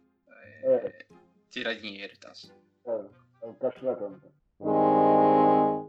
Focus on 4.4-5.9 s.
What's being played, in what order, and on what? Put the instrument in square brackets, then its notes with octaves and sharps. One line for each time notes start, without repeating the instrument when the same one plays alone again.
[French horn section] G2 D#3 G#3 C4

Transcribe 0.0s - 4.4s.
É, tirar dinheiro e tal. é, é o caixa eletrônico.